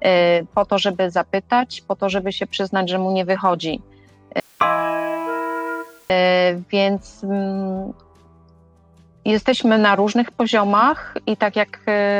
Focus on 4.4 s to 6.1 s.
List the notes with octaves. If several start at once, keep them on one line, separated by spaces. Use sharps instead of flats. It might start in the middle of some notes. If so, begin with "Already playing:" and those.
E4 D#5 F5 G#5 C6 D6 E6
A#4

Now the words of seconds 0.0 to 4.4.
Po to, żeby zapytać, po to, żeby się przyznać, że mu nie wychodzi.